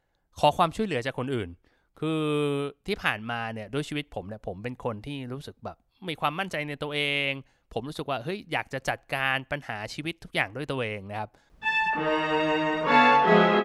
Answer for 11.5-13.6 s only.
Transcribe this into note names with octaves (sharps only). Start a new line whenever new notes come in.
A5
D#3 A#5
D3 B3 B4 C#5 F5 A5
F3 G#3 B3 F#4 G#4 E5